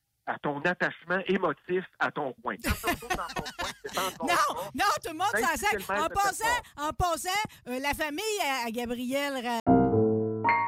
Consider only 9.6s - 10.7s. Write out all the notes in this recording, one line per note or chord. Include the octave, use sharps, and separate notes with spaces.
C2 F#3 F5
A2
A#5 C#6 C7